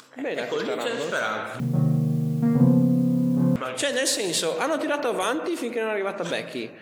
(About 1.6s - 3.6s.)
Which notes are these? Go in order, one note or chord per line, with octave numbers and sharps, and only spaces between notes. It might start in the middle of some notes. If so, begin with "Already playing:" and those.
Already playing: C3 D#3 F#3 A#3
C3 D#3 F#3
A#3
C#3 F3 B3
C#3 F3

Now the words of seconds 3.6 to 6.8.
ma- Cioè, nel senso, hanno tirato avanti finché non è arrivata Becky.